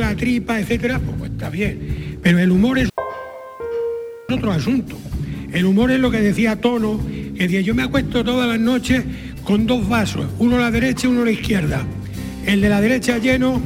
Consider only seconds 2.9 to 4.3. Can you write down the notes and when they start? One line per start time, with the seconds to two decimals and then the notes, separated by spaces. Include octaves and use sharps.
2.98 C5
3.60 A#4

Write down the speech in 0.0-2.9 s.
la tripa, etcétera, pues, pues está bien. Pero el humor es